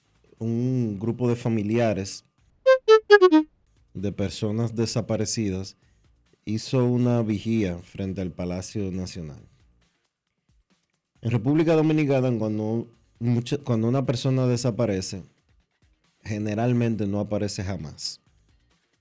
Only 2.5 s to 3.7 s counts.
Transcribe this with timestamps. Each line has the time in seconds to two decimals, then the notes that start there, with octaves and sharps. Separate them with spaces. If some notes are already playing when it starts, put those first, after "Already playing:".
2.66 C5
2.88 A4
3.10 G#4
3.21 F#4
3.31 D#4